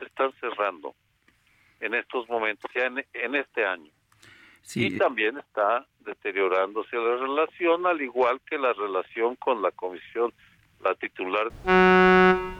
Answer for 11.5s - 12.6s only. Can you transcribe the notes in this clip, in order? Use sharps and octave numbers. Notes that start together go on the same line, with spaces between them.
F#3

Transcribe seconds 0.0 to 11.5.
están cerrando en estos momentos, ya en, este año. Y también está deteriorándose la relación, al igual que la relación con la comisión, la titular